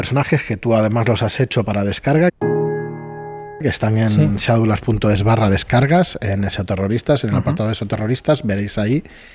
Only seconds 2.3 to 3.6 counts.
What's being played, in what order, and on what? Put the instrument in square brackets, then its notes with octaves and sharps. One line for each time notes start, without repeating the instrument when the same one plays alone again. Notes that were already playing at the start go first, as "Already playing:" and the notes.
[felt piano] A#2 D#3 [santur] G#4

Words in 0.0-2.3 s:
personajes que tú además los has hecho para descarga,